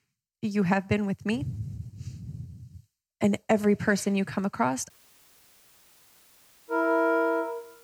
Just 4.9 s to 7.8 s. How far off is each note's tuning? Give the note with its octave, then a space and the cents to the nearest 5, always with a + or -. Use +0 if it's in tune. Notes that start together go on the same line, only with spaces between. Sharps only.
E4 +0 A#4 +5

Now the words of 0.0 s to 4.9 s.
you have been with me and every person you come across.